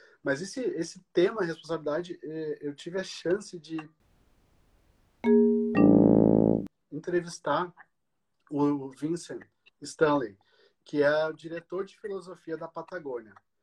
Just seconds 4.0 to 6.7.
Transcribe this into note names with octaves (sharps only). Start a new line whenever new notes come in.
A#3 G#4
A1 G3 D4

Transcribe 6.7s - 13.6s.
entrevistar o Vincent Stanley, que é o diretor de filosofia da Patagônia.